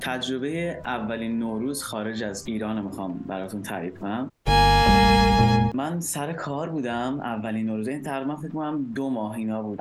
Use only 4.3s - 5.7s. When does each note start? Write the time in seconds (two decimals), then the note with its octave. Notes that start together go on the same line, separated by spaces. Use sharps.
4.47 G1 A#3 G#5
4.85 E1 A1 G3
5.38 F1 A#2 G#3